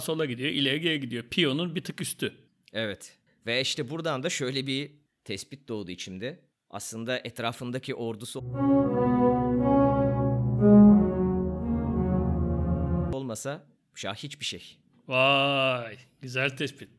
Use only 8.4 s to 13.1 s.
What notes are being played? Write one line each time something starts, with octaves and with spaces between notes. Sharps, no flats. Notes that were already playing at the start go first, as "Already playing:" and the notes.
Already playing: C#2 B2
C#4
B3
C#4
G#3
F1 D#2 C#3 F#3
A#3
F#3
F3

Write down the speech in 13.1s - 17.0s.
olmasa şah hiçbir şey. Vay, güzel tespit.